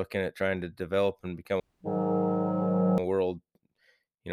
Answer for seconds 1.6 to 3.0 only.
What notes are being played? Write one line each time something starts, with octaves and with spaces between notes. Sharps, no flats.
G#2 D#3 F#3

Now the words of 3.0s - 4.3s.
a world, you